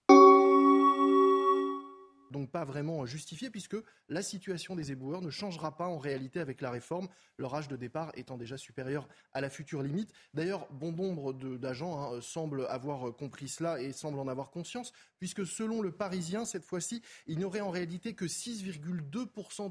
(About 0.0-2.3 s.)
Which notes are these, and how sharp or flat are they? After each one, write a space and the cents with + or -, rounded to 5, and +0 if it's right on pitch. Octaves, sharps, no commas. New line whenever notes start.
C#4 +0 G4 -35 C#6 +15